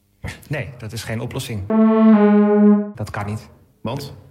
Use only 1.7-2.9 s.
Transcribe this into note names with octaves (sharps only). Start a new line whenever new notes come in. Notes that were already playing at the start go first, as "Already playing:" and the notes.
Already playing: A3
G#3